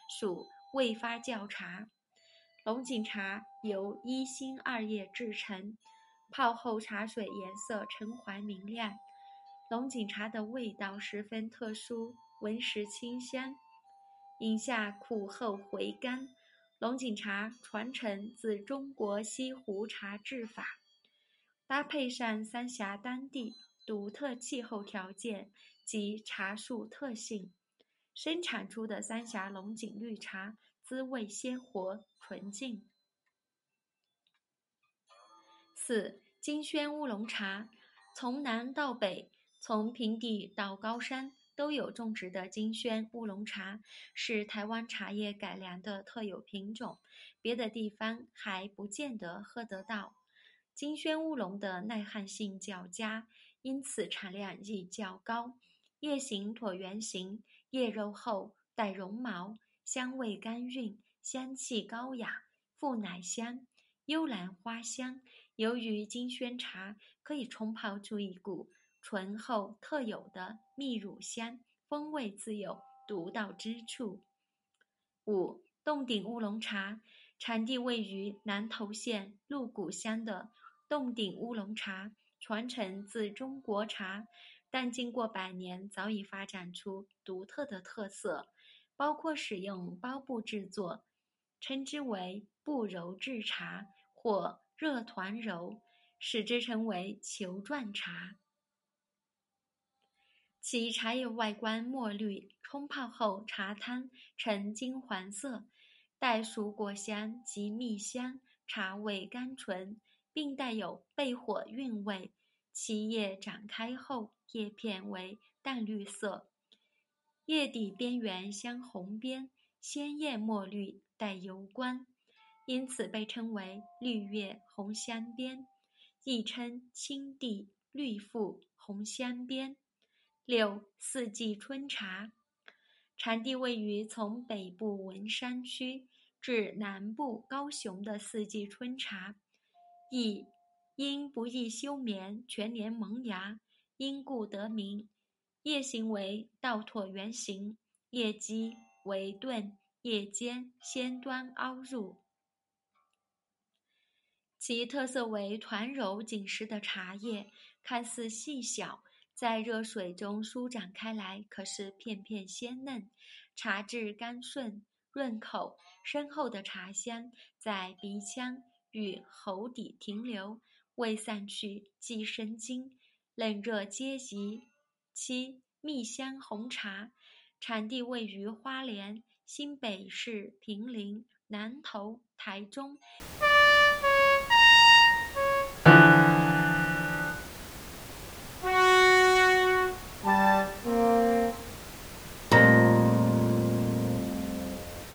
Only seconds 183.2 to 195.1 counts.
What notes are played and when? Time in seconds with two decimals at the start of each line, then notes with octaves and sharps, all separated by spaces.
183.43 D5
184.04 C#5
184.52 A#5
185.36 C#5
185.86 D3 E3 F3
188.65 F#4
190.25 G3 A5
190.85 A#3 C4
192.51 F2 A#2 G3 A3 C4 A#5